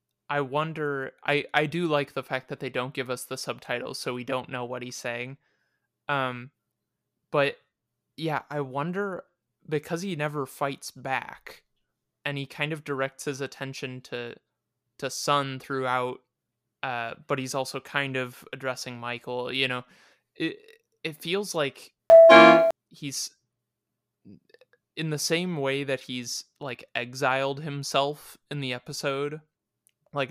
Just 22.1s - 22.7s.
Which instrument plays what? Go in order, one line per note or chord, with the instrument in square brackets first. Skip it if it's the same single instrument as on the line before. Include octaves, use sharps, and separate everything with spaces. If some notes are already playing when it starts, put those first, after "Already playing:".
Already playing: [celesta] E5
[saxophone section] E3 A#3 C#4 F4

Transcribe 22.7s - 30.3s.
he's in the same way that he's like exiled himself in the episode like